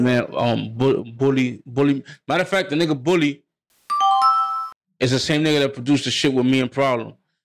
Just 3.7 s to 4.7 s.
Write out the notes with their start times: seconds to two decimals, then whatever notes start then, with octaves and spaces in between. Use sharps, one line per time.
3.90 D6
4.01 G5
4.11 C6
4.22 E6